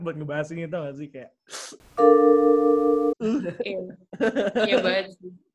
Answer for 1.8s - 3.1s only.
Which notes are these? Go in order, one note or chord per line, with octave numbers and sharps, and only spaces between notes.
D4 A4 A#4 F5 D6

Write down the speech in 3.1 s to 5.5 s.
Iya, iya banget